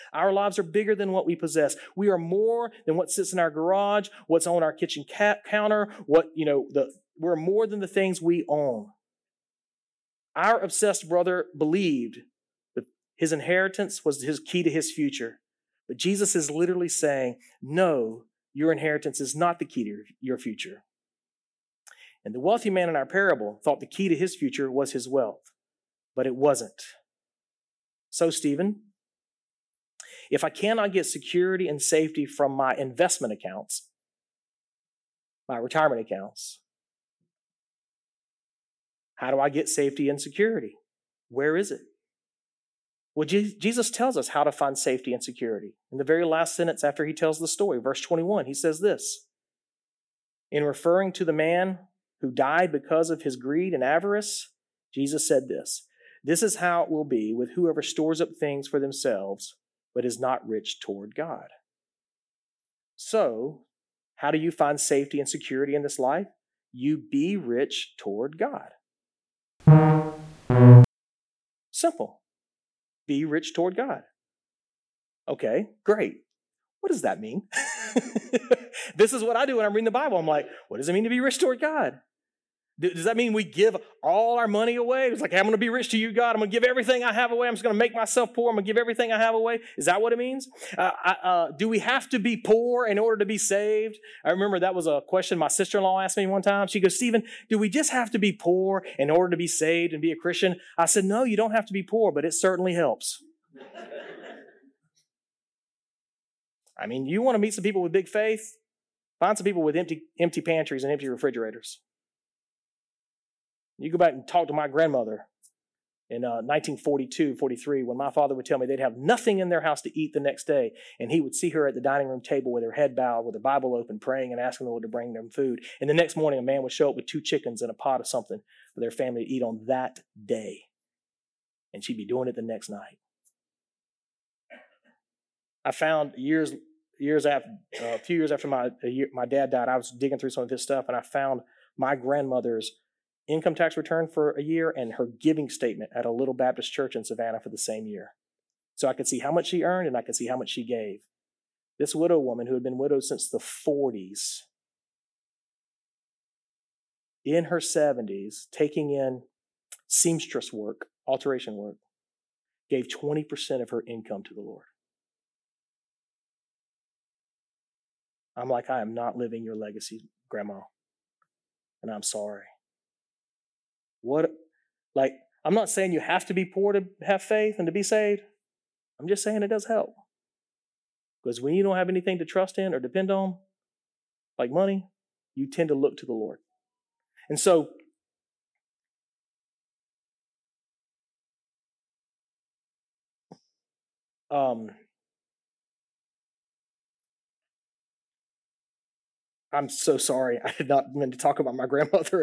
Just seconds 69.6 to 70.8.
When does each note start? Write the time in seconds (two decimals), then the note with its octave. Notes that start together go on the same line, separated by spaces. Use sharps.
69.67 D#3
70.50 B2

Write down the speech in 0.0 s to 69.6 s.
Our lives are bigger than what we possess. We are more than what sits in our garage, what's on our kitchen counter, what, you know, the, we're more than the things we own. Our obsessed brother believed that his inheritance was his key to his future. But Jesus is literally saying, no, your inheritance is not the key to your future. And the wealthy man in our parable thought the key to his future was his wealth, but it wasn't. So, Stephen, if I cannot get security and safety from my investment accounts, my retirement accounts, how do I get safety and security? Where is it? Well, Jesus tells us how to find safety and security. In the very last sentence after he tells the story, verse 21, he says this In referring to the man who died because of his greed and avarice, Jesus said this This is how it will be with whoever stores up things for themselves, but is not rich toward God. So, how do you find safety and security in this life? you be rich toward God.